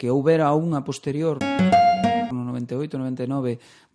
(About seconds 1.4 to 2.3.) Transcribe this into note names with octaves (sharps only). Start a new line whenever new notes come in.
C#4
F#3
F5
A#3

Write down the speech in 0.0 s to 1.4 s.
que houbera unha posterior